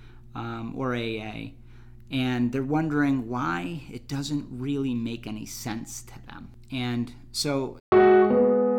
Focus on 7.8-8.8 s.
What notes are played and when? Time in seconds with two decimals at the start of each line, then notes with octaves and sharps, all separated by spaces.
7.92 G#3 F#4
8.30 B3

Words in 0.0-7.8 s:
um, or AA, and they're wondering why it doesn't really make any sense to them. And so